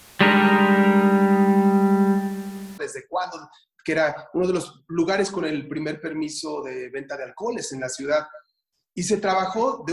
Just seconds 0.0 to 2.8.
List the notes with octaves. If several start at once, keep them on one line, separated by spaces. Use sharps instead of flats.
G3 G#3 D4 D#4 A#4